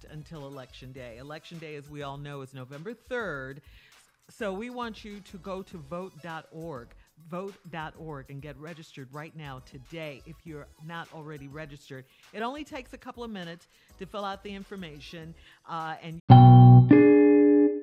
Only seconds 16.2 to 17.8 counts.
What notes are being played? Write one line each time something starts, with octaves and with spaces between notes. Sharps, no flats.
B1 B2 G5
D4 G#4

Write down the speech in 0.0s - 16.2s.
until Election Day. Election Day, as we all know, is November 3rd. So we want you to go to vote.org, vote.org, and get registered right now today if you're not already registered. It only takes a couple of minutes to fill out the information, uh, and